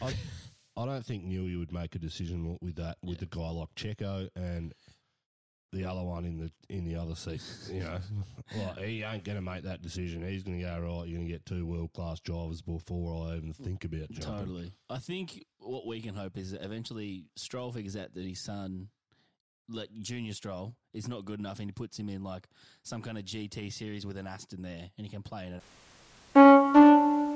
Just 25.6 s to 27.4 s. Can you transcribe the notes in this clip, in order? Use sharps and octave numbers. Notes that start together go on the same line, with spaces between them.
C#4
D4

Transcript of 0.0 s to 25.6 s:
I, I don't think Newey would make a decision with that with a guy like Checo and the other one in the in the other seat. You know, like he ain't going to make that decision. He's going to go right. You're going to get two world class drivers before I even think about jumping. Totally. I think what we can hope is that eventually Stroll figures out that his son, like Junior Stroll, is not good enough and he puts him in like some kind of GT series with an Aston there and he can play in an